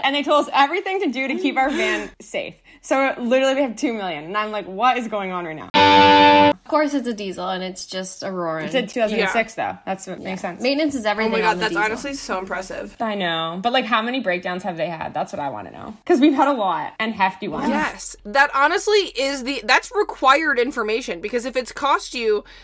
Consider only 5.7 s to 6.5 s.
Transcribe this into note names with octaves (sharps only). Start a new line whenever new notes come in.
D4 B4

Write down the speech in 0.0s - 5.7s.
and they told us everything to do to keep our van safe. So literally we have 2 million. And I'm like, what is going on right now?